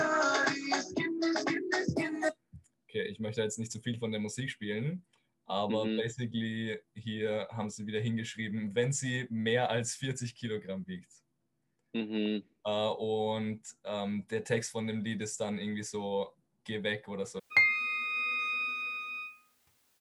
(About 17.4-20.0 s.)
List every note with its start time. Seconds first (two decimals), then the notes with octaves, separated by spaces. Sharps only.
17.57 D#6 C7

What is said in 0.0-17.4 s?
Okay, ich möchte jetzt nicht zu viel von der Musik spielen, aber mhm. basically hier haben sie wieder hingeschrieben, wenn sie mehr als 40 Kilogramm wiegt. Mhm. Uh, und ähm, der Text von dem Lied ist dann irgendwie so, geh weg oder so